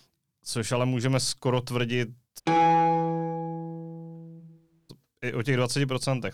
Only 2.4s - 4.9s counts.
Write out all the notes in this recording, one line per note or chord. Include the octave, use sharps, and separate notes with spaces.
E3 G#5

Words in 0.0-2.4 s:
což ale můžeme skoro tvrdit